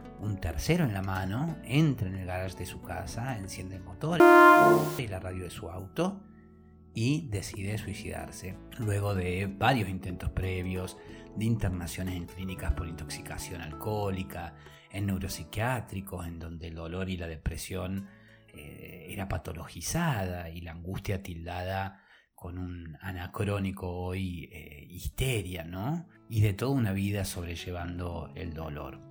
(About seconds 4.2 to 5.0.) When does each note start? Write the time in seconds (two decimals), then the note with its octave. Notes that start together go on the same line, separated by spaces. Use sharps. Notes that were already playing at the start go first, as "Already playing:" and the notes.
Already playing: D#4 F4
4.57 F#2 D#3 F#3 A3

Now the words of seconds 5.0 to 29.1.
y la radio de su auto y decide suicidarse. Luego de varios intentos previos, de internaciones en clínicas por intoxicación alcohólica, en neuropsiquiátricos, en donde el dolor y la depresión eh, era patologizada y la angustia tildada con un anacrónico hoy eh, histeria, ¿no? Y de toda una vida sobrellevando el dolor.